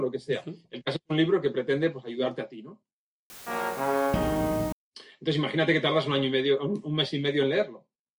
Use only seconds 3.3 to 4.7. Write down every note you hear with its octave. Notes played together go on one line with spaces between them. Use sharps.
A#1 F#3 A#3
C#3
D1 A#1 D#3 G3 D#4